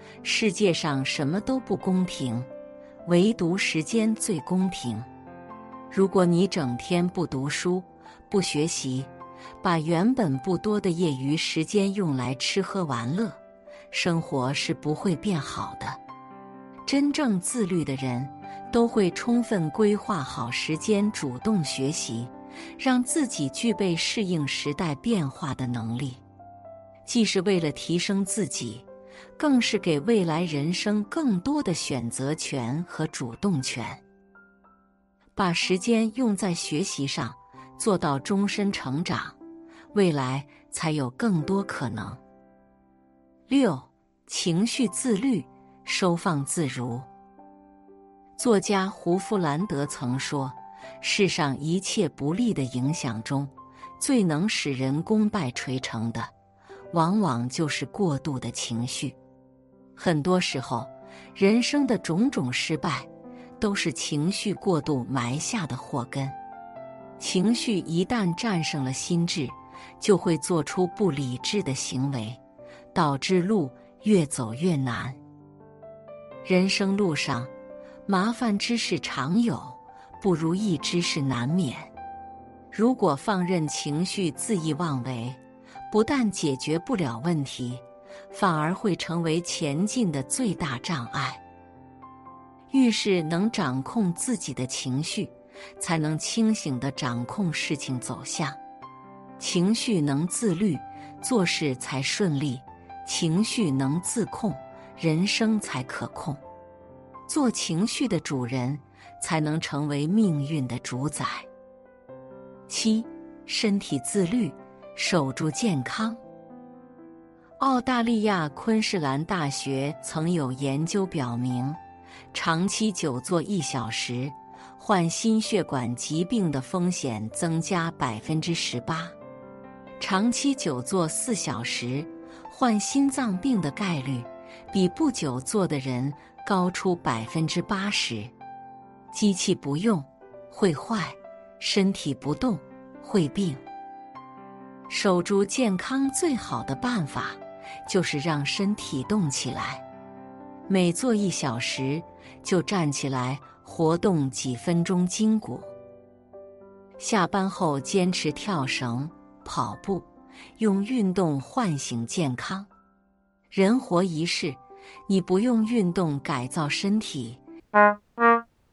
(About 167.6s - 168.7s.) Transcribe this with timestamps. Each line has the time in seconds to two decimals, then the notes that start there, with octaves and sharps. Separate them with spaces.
167.75 G#3
168.20 A#3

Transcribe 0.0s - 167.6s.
世界上什么都不公平，唯独时间最公平。如果你整天不读书、不学习，把原本不多的业余时间用来吃喝玩乐。生活是不会变好的。真正自律的人，都会充分规划好时间，主动学习，让自己具备适应时代变化的能力。既是为了提升自己，更是给未来人生更多的选择权和主动权。把时间用在学习上，做到终身成长，未来才有更多可能。六，情绪自律，收放自如。作家胡夫兰德曾说：“世上一切不利的影响中，最能使人功败垂成的，往往就是过度的情绪。很多时候，人生的种种失败，都是情绪过度埋下的祸根。情绪一旦战胜了心智，就会做出不理智的行为。”导致路越走越难。人生路上，麻烦之事常有，不如意之事难免。如果放任情绪恣意妄为，不但解决不了问题，反而会成为前进的最大障碍。遇事能掌控自己的情绪，才能清醒的掌控事情走向。情绪能自律，做事才顺利。情绪能自控，人生才可控。做情绪的主人，才能成为命运的主宰。七，身体自律，守住健康。澳大利亚昆士兰大学曾有研究表明，长期久坐一小时，患心血管疾病的风险增加百分之十八；长期久坐四小时。患心脏病的概率比不久坐的人高出百分之八十。机器不用会坏，身体不动会病。守住健康最好的办法就是让身体动起来，每坐一小时就站起来活动几分钟筋骨。下班后坚持跳绳、跑步。用运动唤醒健康。人活一世，你不用运动改造身体，